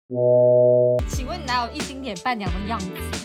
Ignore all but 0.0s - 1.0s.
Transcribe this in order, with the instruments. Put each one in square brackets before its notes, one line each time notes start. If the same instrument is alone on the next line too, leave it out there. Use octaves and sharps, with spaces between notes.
[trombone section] B2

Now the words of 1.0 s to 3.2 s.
请问你哪有一丁点伴娘的样子？